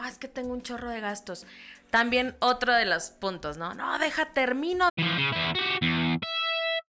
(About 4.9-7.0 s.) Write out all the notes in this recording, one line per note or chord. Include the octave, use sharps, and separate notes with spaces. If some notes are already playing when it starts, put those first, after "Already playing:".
E3 F3
C#3
E2 E4
F#4 G4
E2
E5